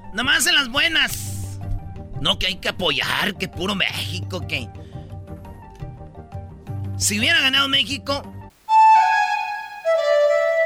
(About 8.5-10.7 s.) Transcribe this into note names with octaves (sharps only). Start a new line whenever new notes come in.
A5
F#5
G#5
E5
D5
E5